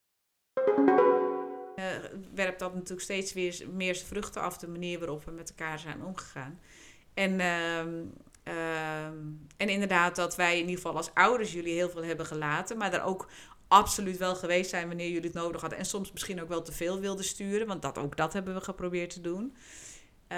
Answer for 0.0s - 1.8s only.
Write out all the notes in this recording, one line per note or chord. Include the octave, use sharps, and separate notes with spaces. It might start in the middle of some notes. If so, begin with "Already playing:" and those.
C5
G#4
C#4
F#4
B4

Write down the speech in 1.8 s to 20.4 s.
eh, werpt dat natuurlijk steeds weer meer zijn vruchten af, de manier waarop we met elkaar zijn omgegaan. En, ehm, ehm, en inderdaad, dat wij in ieder geval als ouders jullie heel veel hebben gelaten, maar daar ook absoluut wel geweest zijn wanneer jullie het nodig hadden. En soms misschien ook wel te veel wilden sturen, want dat, ook dat hebben we geprobeerd te doen. Eh,